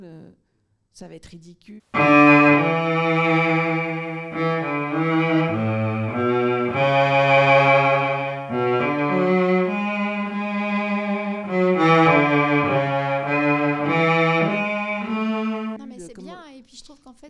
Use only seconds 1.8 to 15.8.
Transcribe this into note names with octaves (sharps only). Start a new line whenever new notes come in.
D3
E3
E3
D3
E3
A2
B2
C#3
B2
D3
F#3
G#3
G#3
F#3
E3
D3
C#3
D3
E3
G#3
A3